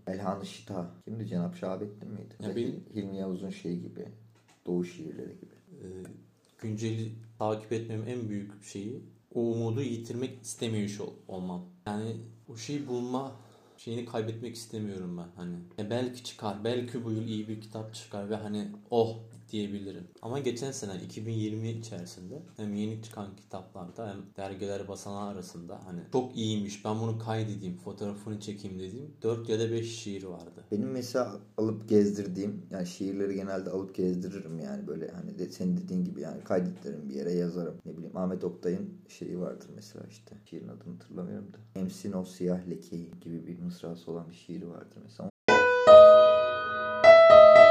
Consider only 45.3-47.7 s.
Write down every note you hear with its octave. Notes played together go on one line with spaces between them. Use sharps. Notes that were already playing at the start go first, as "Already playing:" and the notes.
B4
D#5
E5
D#5
E5